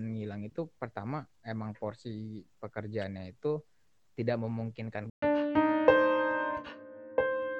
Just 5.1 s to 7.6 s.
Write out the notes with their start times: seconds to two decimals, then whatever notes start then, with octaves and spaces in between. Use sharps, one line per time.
5.22 D4
5.55 D#4
5.88 C5
7.18 C5